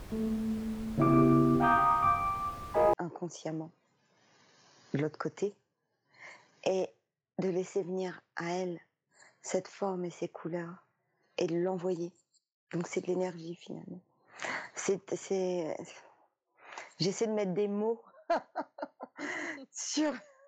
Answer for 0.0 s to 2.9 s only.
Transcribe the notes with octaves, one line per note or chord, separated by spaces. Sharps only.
A3
C#3 B3 E4 G4 D6
F5 G5 A#5 D6 D#6 G6
D6
F4 G#4 A#4 D#5 G#5 B5